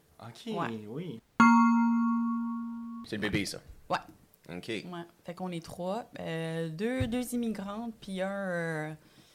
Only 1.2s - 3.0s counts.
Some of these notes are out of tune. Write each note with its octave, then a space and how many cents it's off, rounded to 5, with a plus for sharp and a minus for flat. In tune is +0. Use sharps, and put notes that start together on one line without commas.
A#3 +0 C#6 +5